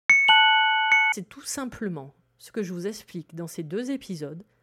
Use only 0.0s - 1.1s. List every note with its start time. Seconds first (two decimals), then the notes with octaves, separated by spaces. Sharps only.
0.10 C#7
0.28 A5 F#6 F#7
0.92 C#7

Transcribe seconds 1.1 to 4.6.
c'est tout simplement ce que je vous explique dans ces deux épisodes,